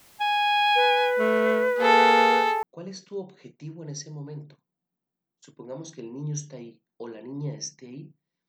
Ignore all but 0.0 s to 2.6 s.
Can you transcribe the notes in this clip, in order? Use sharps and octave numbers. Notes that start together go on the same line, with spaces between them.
G#5
B4
A3
A#3 G#4 A4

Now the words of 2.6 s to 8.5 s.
¿Cuál es tu objetivo en ese momento? Supongamos que el niño está ahí o la niña esté ahí.